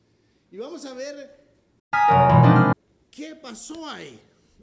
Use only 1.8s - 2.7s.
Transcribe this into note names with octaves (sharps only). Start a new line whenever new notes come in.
G#5 A#5 D#6 F6 B6
F1 F#3 A#4
G#2 B2 E3 G#3
F3 G#3 B3 C4 D4 D#4
F6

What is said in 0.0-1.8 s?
Y vamos a ver